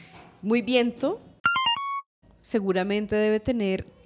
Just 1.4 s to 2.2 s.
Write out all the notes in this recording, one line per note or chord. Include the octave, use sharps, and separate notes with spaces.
F6
C6
A#5
C#6